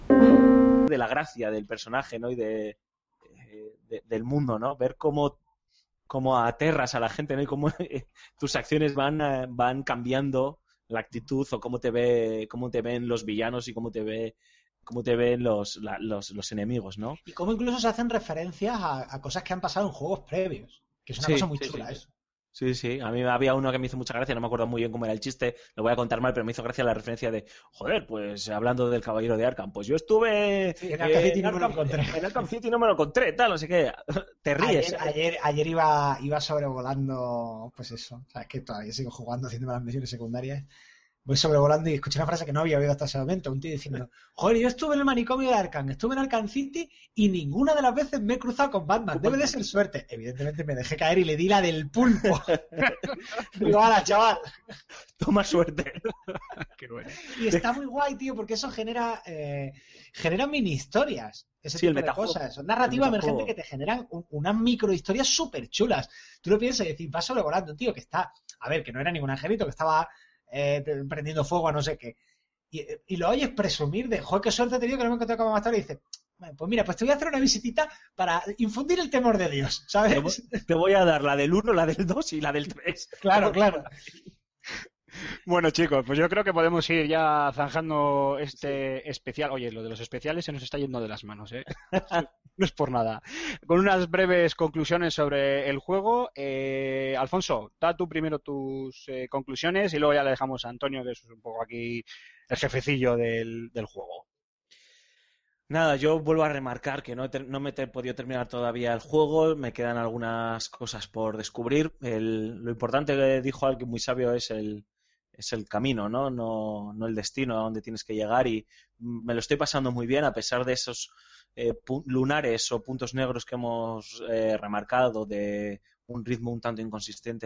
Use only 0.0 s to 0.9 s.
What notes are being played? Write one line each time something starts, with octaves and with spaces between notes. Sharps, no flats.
C4
A#3
C4